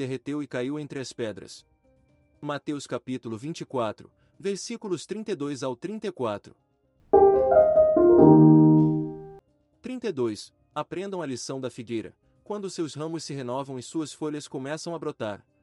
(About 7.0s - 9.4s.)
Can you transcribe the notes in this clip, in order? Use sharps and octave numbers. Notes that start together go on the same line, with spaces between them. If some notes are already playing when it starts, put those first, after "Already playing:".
G4
C5
F5
D#5
D#5
F4
A#4
D#3 A#3 D#4 G4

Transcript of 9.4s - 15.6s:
32. Aprendam a lição da figueira. Quando seus ramos se renovam e suas folhas começam a brotar,